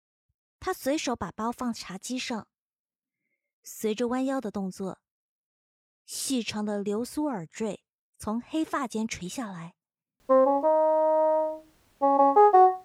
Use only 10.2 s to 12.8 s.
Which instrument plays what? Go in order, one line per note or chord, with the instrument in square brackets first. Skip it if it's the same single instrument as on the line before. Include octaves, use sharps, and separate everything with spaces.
[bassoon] C4
C#4
D#4
C#4
C#4
G#4
F#4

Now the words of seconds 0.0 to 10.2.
她随手把包放茶几上，随着弯腰的动作，细长的流苏耳坠从黑发间垂下来，